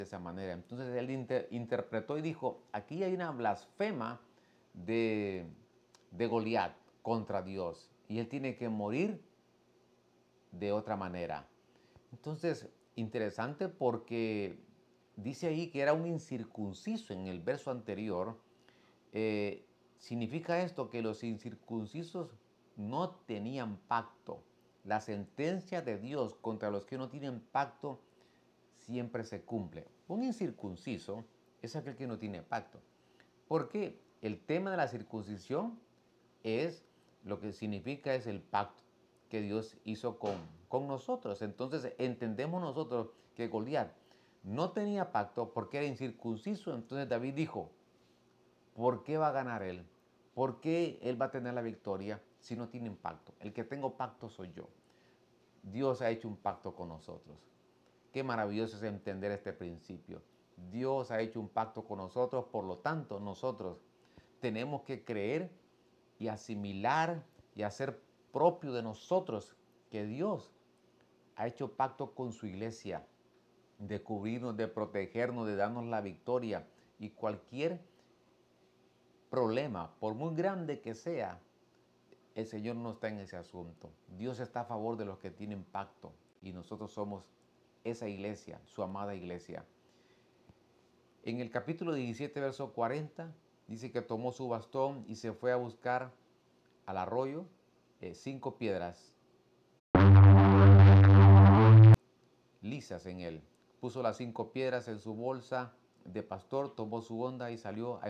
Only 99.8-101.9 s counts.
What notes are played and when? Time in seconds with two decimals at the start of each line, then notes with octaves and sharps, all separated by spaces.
99.95 F#2
100.00 G2
100.79 G2
101.57 A2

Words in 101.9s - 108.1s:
lisas en él. Puso las cinco piedras en su bolsa de pastor, tomó su onda y salió a